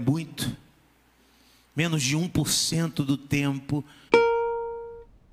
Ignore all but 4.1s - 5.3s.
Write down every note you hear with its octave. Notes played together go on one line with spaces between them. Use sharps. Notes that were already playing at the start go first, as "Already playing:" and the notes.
A#4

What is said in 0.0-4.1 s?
muito menos de 1% do tempo